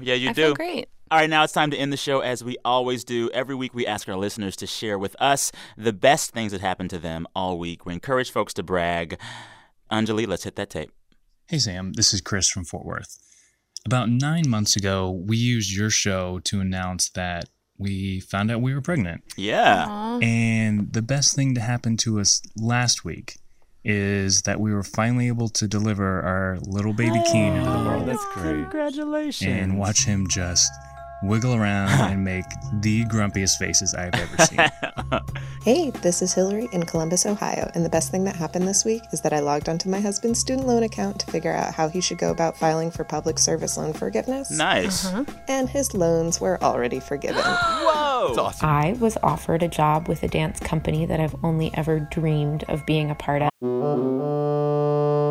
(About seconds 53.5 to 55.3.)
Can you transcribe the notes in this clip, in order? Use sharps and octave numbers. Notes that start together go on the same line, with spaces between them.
B2
D3
B2
C3
D3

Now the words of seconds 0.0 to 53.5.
Yeah, you I do. feel great. All right, now it's time to end the show as we always do. Every week we ask our listeners to share with us the best things that happened to them all week. We encourage folks to brag. Anjali, let's hit that tape. Hey, Sam. This is Chris from Fort Worth. About nine months ago, we used your show to announce that we found out we were pregnant. Yeah. Aw. And the best thing to happen to us last week is that we were finally able to deliver our little baby Keen into the oh, world That's great. Congratulations. and watch him just wiggle around and make the grumpiest faces I've ever seen. Hey, this is Hillary in Columbus, Ohio, and the best thing that happened this week is that I logged onto my husband's student loan account to figure out how he should go about filing for public service loan forgiveness. Nice. Uh-huh. And his loans were already forgiven. Whoa. That's awesome. I was offered a job with a dance company that I've only ever dreamed of being a part of.